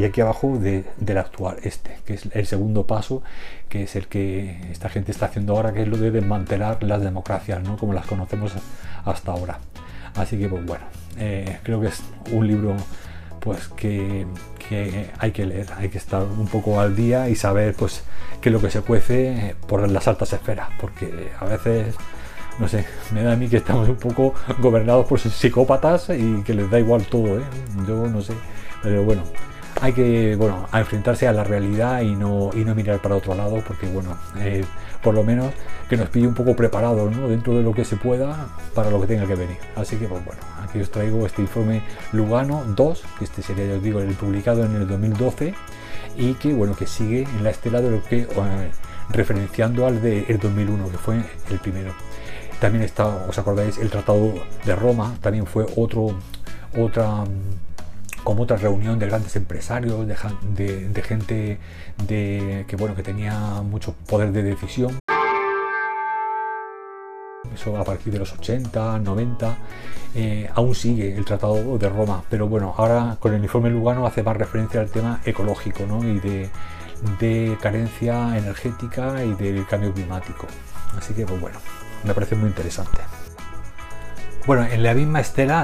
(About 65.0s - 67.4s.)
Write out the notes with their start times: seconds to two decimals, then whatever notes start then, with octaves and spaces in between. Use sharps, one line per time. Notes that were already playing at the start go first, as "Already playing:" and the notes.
65.08 G4 A4 C6 D6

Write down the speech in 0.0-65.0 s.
y aquí abajo de, del actual, este, que es el segundo paso, que es el que esta gente está haciendo ahora, que es lo de desmantelar las democracias, ¿no? como las conocemos hasta ahora. Así que, pues bueno, eh, creo que es un libro pues que, hay que leer, hay que estar un poco al día y saber pues qué es lo que se cuece por las altas esferas, porque a veces no sé, me da a mí que estamos un poco gobernados por psicópatas y que les da igual todo, ¿eh? Yo no sé, pero bueno, hay que, bueno, a enfrentarse a la realidad y no, y no mirar para otro lado, porque bueno, eh, por lo menos que nos pille un poco preparados, ¿no? Dentro de lo que se pueda para lo que tenga que venir. Así que, pues bueno, aquí os traigo este informe Lugano 2, que este sería, ya os digo, el publicado en el 2012 y que, bueno, que sigue en la estela de lo que... Eh, referenciando al de el 2001, que fue el primero. También está, os acordáis, el Tratado de Roma, también fue otro, otra, como otra reunión de grandes empresarios, de, gente de, que, bueno, que tenía mucho poder de decisión,